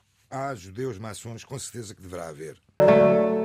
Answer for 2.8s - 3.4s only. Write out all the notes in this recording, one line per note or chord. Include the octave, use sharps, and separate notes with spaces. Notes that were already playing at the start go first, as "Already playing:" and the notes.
Already playing: D3 F#3
A3